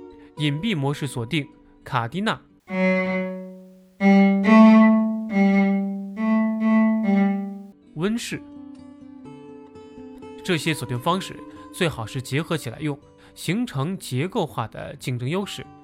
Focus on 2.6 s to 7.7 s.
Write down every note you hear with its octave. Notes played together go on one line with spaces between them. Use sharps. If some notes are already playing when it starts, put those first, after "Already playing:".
F#3
G3
A3
G3
A3
A3
G3